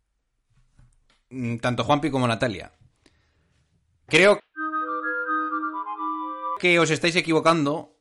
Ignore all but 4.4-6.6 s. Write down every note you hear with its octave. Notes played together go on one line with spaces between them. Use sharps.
D#4 D#6 G6
D#6 G6
B4
D6 F6
B4 F6 G#6
D#4 D#6 G6
D#4 D6 F6
D6 F6
G#4 B5 D6
G#5 C6
D#4 B5 D6
C5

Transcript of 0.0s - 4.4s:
mm, Tanto Juanpi como Natalia. Creo